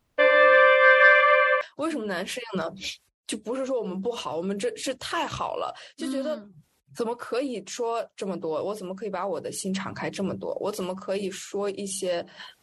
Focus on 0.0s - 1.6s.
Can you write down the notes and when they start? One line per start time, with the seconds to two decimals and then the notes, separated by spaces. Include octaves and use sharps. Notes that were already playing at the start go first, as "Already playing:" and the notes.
0.19 C5 D5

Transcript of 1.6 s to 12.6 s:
为什么难适应呢？就不是说我们不好，我们真是太好了，就觉得怎么可以说这么多？我怎么可以把我的心敞开这么多？我怎么可以说一些